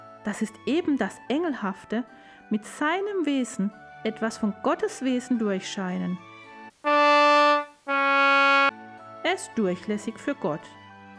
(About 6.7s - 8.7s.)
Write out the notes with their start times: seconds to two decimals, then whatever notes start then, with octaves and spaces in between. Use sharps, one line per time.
6.86 D4
7.89 C#4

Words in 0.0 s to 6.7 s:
das ist eben das Engelhafte, mit seinem Wesen etwas von Gottes Wesen durchscheinen.